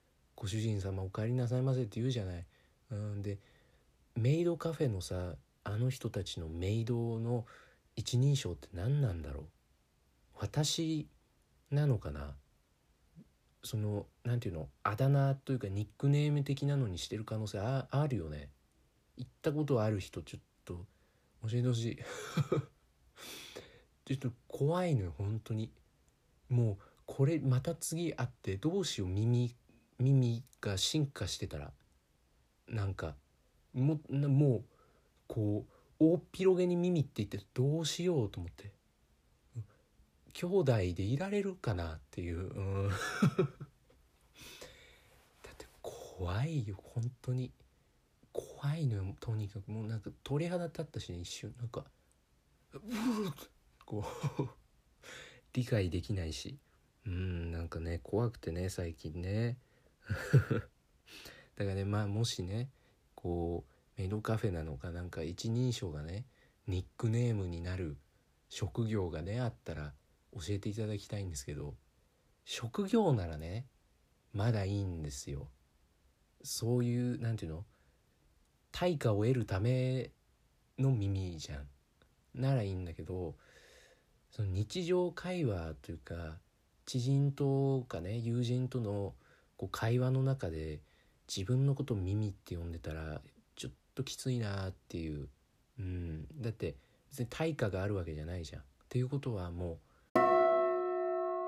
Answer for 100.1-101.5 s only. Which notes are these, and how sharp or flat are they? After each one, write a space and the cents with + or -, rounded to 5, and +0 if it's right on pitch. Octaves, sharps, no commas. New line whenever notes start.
F#4 -40 E5 +0